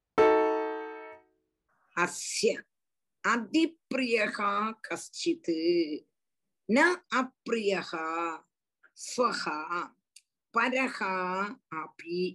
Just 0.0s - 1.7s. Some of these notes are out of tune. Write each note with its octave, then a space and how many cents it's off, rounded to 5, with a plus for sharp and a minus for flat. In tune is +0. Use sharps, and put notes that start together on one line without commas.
D#4 +25 F#4 +0 A4 +5